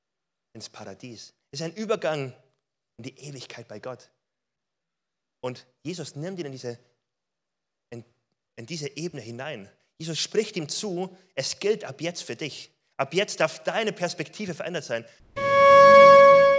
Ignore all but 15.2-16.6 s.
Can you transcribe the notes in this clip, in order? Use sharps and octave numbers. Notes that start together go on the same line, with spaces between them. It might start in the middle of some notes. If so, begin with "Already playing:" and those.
C#5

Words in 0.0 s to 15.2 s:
ins Paradies. Es ist ein Übergang in die Ewigkeit bei Gott. Und Jesus nimmt ihn in diese, in, in diese Ebene hinein. Jesus spricht ihm zu, es gilt ab jetzt für dich. Ab jetzt darf deine Perspektive verändert sein.